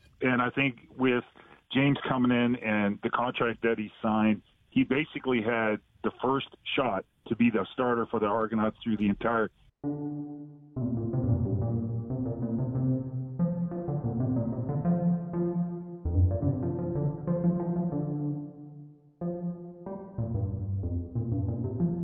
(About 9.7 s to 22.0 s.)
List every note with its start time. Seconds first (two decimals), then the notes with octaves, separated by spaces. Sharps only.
9.84 D3
10.76 C3
10.81 A#2
10.97 A#2
11.13 C3
11.24 G2
11.29 A#2
11.45 G2
11.62 A#2
12.10 C3
12.26 A#2
12.42 A#2
12.58 C3
12.75 C3
13.39 F3
13.71 F3
13.88 D3
14.04 A#2
14.20 C3
14.36 A#2
14.52 C3
14.69 D3
14.85 F3
15.33 F3
16.05 F2
16.14 G2
16.31 A#2
16.42 D3
16.47 C3
16.63 F3
16.79 F3
16.95 D3
17.27 F3
17.44 F3
17.60 F3
17.76 F3
17.92 D3
19.21 F3
19.86 G3
20.18 A#2
20.34 G2
20.83 F2
21.15 A#2
21.32 G2
21.48 A#2
21.64 C3
21.80 F3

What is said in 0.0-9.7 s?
And I think with James coming in and the contract that he signed, he basically had the first shot to be the starter for the Argonauts through the entire